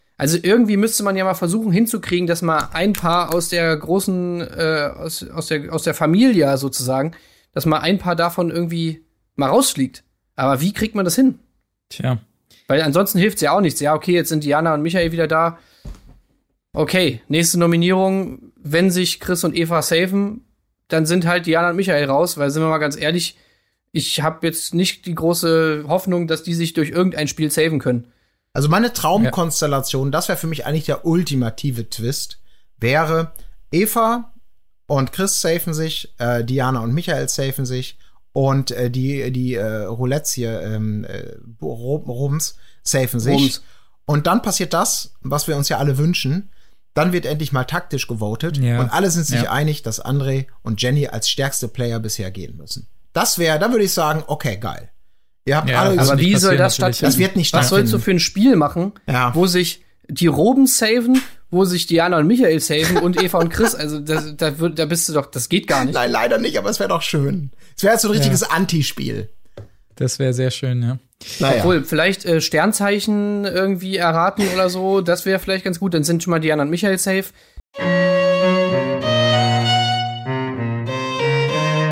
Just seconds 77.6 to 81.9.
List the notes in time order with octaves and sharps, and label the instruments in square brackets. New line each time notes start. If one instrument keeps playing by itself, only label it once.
[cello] F3 [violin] C#5
[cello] F#3
C3
[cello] A#2 [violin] D#5
[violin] F#5
F#5
[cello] C3
A#2
[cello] C3 [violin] C5
[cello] C#3 [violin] A#4
[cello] D#3 [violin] C5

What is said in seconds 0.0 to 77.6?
Also irgendwie müsste man ja mal versuchen hinzukriegen, dass mal ein Paar aus der großen, äh, aus, aus, der, aus der Familie sozusagen, dass mal ein Paar davon irgendwie mal rausfliegt. Aber wie kriegt man das hin? Tja. Weil ansonsten hilft es ja auch nichts. Ja, okay, jetzt sind Diana und Michael wieder da. Okay, nächste Nominierung, wenn sich Chris und Eva safen, dann sind halt Diana und Michael raus, weil sind wir mal ganz ehrlich, ich habe jetzt nicht die große Hoffnung, dass die sich durch irgendein Spiel saven können. Also meine Traumkonstellation, ja. das wäre für mich eigentlich der ultimative Twist, wäre Eva und Chris safen sich, äh, Diana und Michael safen sich und äh, die die äh, Roulettes hier ähm, äh, Rums safen sich. Rums. Und dann passiert das, was wir uns ja alle wünschen, dann wird endlich mal taktisch gewotet ja. und alle sind sich ja. einig, dass André und Jenny als stärkste Player bisher gehen müssen. Das wäre, da würde ich sagen, okay, geil. Ihr habt ja, alle aber wie soll das stattfinden? Das wird nicht Was sollst du für ein Spiel machen, ja. wo sich die Roben saven, wo sich Diana und Michael saven und Eva und Chris? Also da, da, da bist du doch, das geht gar nicht. Nein, leider nicht, aber es wäre doch schön. Es wäre so ein richtiges Anti-Spiel. Das wäre sehr schön, ja. Naja. Obwohl, vielleicht äh, Sternzeichen irgendwie erraten oder so, das wäre vielleicht ganz gut. Dann sind schon mal Diana und Michael safe.